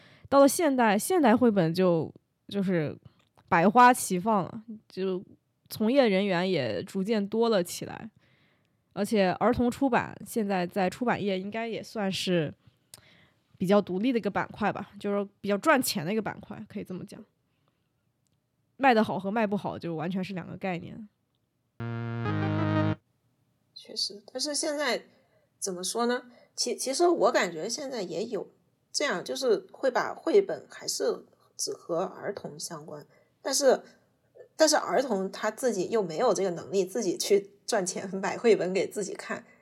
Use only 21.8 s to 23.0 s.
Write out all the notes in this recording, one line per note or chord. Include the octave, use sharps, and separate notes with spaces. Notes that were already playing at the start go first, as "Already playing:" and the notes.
Already playing: A#2
G#2 D#3 G#4
G4
E4
D#4